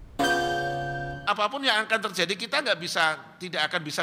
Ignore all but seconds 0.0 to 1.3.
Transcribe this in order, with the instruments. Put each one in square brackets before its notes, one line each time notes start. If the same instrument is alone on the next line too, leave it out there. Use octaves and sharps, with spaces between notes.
[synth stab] C#3 G6 [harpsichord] B3 D4 F4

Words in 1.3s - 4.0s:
apa pun yang akan terjadi kita nggak bisa, tidak akan bisa